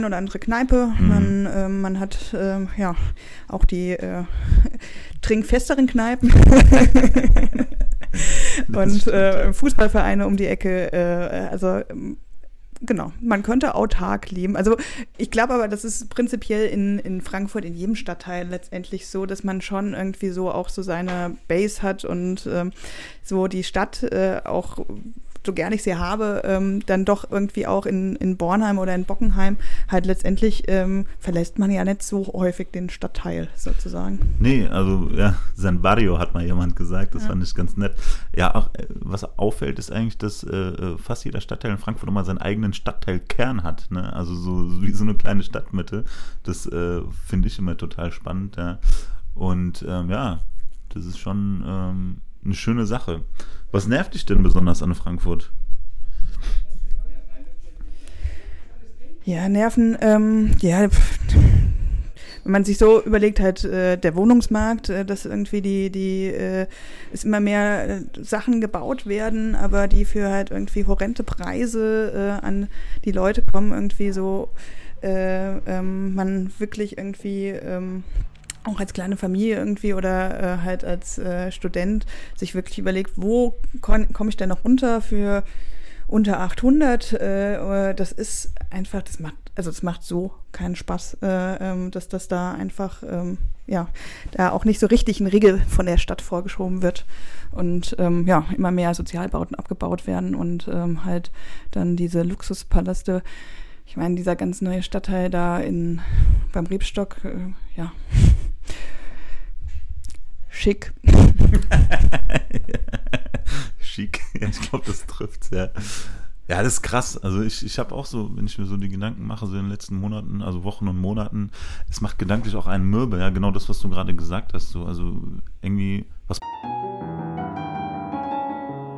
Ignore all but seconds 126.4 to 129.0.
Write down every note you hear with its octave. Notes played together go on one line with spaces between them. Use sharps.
A#5
A5
B2 G#5
G3
E2
E2
G2 F#5
D#3 G5
G2 G5
G2
C#4 G#5
G#5
C#4 A5
C#4
C#3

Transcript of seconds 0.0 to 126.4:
oder andere Kneipe. Mhm. Man, äh, man hat äh, ja auch die äh, trinkfesteren Kneipen. und äh, Fußballvereine um die Ecke. Äh, also ähm, genau, man könnte autark leben. Also ich glaube aber, das ist prinzipiell in, in Frankfurt, in jedem Stadtteil letztendlich so, dass man schon irgendwie so auch so seine Base hat und ähm, so die Stadt äh, auch so gern ich sie habe, ähm, dann doch irgendwie auch in, in Bornheim oder in Bockenheim halt letztendlich ähm, verlässt man ja nicht so häufig den Stadtteil sozusagen. Nee, also ja, San Barrio hat mal jemand gesagt, das ja. fand ich ganz nett. Ja, auch äh, was auffällt, ist eigentlich, dass äh, äh fast jeder Stadtteil in Frankfurt immer seinen eigenen Stadtteilkern hat. Ne? Also so wie so eine kleine Stadtmitte. Das äh, finde ich immer total spannend. Ja. Und ähm, ja, das ist schon ähm, eine schöne Sache. Was nervt dich denn besonders an Frankfurt? Ja, Nerven, ähm, ja, wenn man sich so überlegt, halt äh, der Wohnungsmarkt, äh, dass irgendwie die, die, äh, es immer mehr äh, Sachen gebaut werden, aber die für halt irgendwie horrende Preise äh, an die Leute kommen, irgendwie so, äh, ähm, man wirklich irgendwie ähm, auch als kleine Familie irgendwie oder äh, halt als äh, Student sich wirklich überlegt, wo komme ich denn noch runter für unter 800? Äh, das ist einfach, das macht, also das macht so keinen Spaß, äh, ähm, dass das da einfach, ähm, ja, da auch nicht so richtig ein Riegel von der Stadt vorgeschoben wird und ähm, ja, immer mehr Sozialbauten abgebaut werden und ähm, halt dann diese Luxuspaläste ich meine, dieser ganz neue Stadtteil da in, beim Rebstock, äh, ja, schick. schick, ja, ich glaube, das trifft ja. Ja, das ist krass. Also ich, ich habe auch so, wenn ich mir so die Gedanken mache, so in den letzten Monaten, also Wochen und Monaten, es macht gedanklich auch einen Mürbe, ja, genau das, was du gerade gesagt hast. So, also irgendwie, was